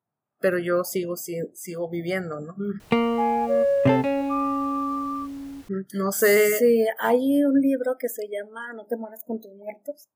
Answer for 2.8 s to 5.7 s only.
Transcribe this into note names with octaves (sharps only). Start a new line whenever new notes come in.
A#3
G#5
C#5
C3 C4 A4
C#4 C#5
D6